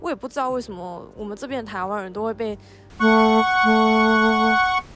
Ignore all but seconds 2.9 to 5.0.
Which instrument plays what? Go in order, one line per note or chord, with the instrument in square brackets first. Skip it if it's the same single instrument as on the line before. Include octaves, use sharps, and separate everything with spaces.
[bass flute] A3 [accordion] F#5 C#6
[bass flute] A3